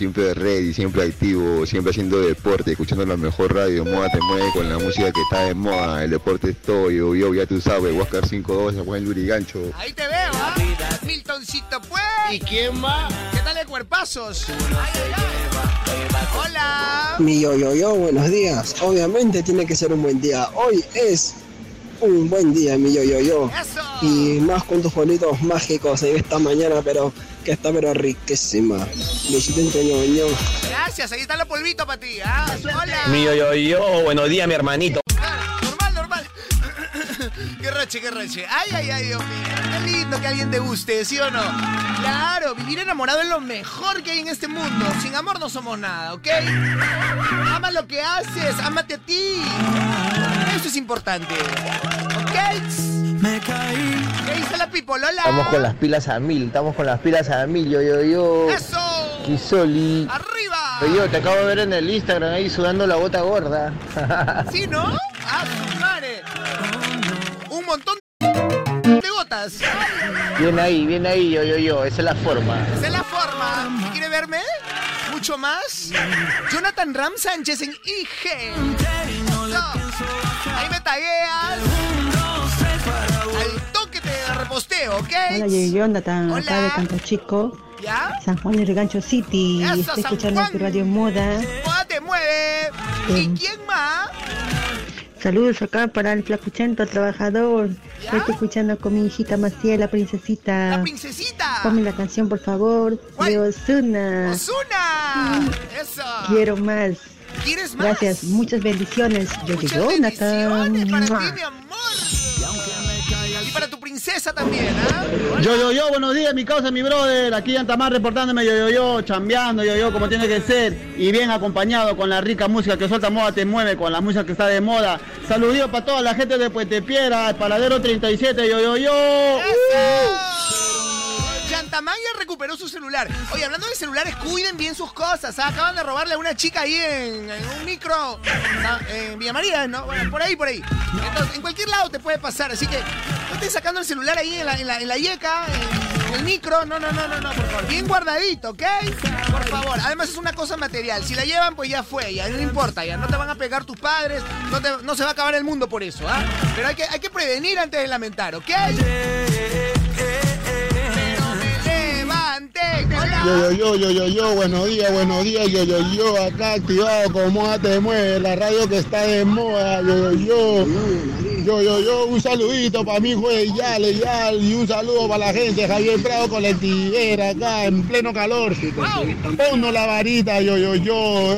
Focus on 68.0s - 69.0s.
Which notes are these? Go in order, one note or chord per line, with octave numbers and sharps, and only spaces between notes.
D#4 E5 F5
G2 E4 C5
D#3 C5
C#3
A#3 D4